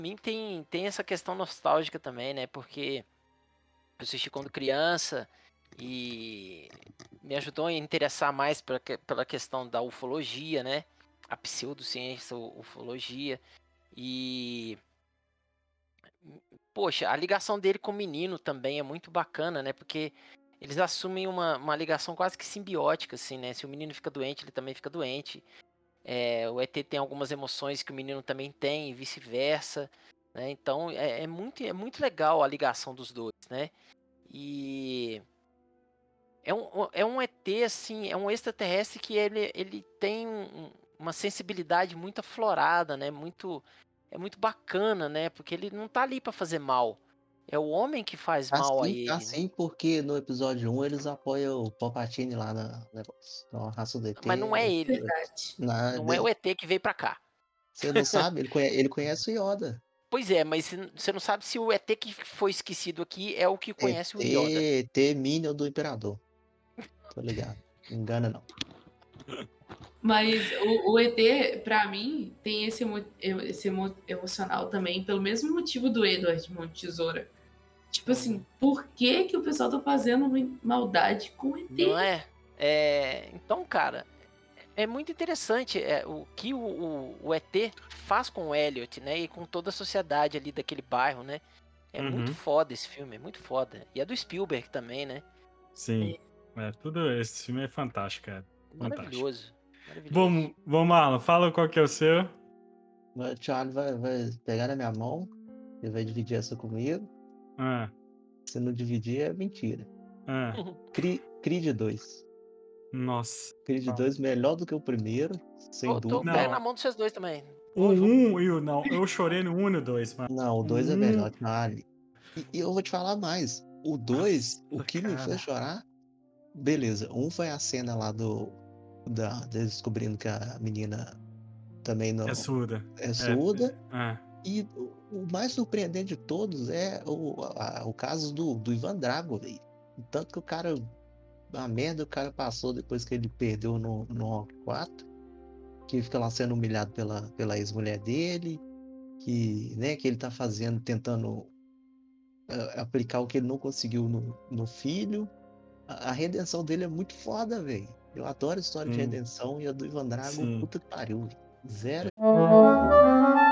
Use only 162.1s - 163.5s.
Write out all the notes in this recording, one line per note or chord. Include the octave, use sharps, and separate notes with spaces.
A3
E3
A3
C#4
D#2
D5
C4
C#4
A5